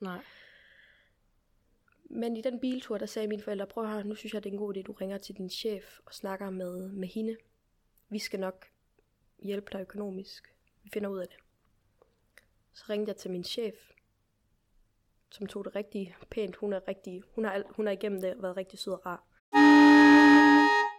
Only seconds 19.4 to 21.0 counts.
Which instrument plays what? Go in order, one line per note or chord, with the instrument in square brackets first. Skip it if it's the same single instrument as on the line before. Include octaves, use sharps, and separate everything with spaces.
[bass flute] D4 [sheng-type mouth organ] G#4 G#5 A#5